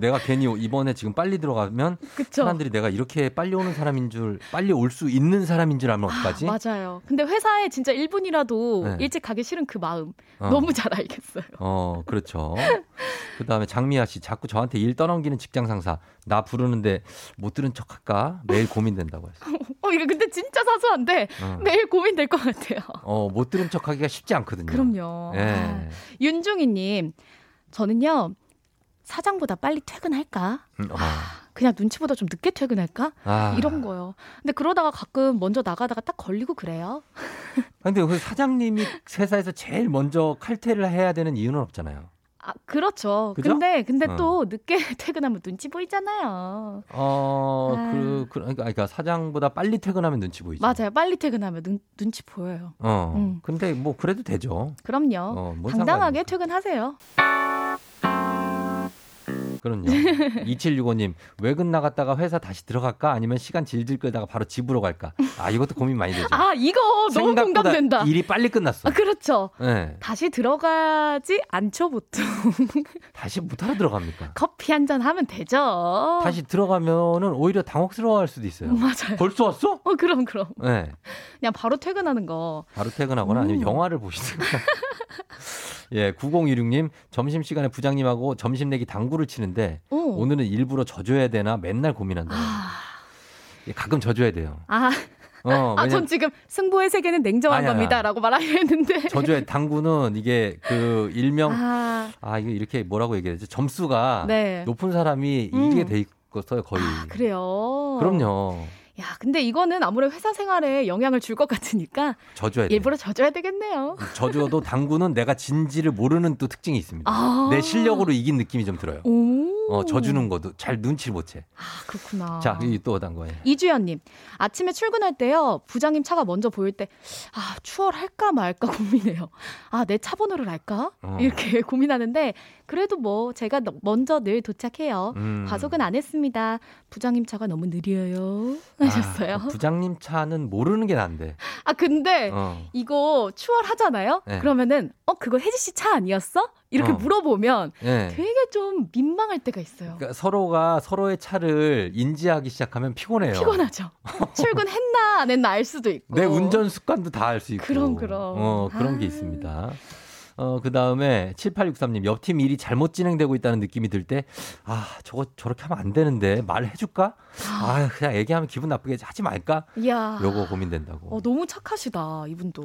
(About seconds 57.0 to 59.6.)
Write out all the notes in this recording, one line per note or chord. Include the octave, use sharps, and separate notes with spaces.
C#4 F#4 A4 D5 E5 F#5
F#2 A3 C4
C2